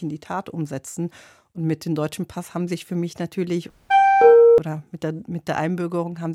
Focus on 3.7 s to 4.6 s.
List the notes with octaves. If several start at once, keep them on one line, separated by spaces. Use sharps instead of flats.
G5
A#4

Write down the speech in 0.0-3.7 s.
in die Tat umsetzen. Und mit dem deutschen Pass haben sich für mich natürlich